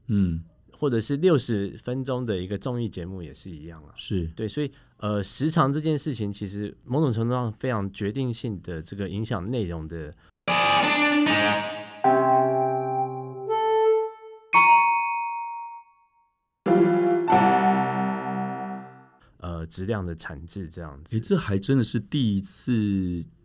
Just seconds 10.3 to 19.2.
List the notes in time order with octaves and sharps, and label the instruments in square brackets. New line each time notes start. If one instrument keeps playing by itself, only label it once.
[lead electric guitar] G#4 D5
D4
G#3 D#4
[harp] C3 C#4 [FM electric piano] G5
[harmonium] A4
[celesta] A#5 C#6 C#7 D#7
[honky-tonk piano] E3 F#3 G3 F4
C2 F#5 A5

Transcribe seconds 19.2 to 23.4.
呃质量的产制，这样子。诶，这还真的是第一次